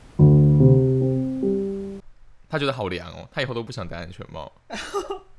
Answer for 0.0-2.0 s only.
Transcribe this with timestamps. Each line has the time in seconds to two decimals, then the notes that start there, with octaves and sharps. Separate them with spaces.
0.19 D2
0.60 C3
1.01 C4
1.42 G3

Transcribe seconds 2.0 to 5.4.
他觉得好凉哦，他以后都不想戴安全帽。